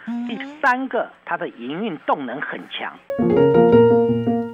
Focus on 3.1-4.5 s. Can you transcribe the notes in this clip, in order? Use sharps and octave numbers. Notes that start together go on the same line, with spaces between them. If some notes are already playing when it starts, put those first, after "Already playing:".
Already playing: C#5
F3 A#3
G#4
C#3 A#4
F3 A#3 A#4
A#2 A#4
A#3
A#2
A#3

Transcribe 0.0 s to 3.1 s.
第三个，它的营运动能很强。